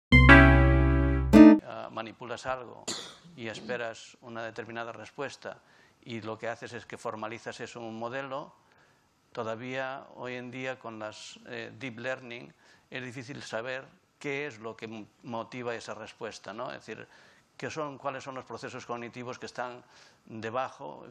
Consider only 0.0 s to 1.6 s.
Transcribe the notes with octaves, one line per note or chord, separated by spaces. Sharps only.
C2 B3 C6
C#4 E4 G4
A3 D4 D#4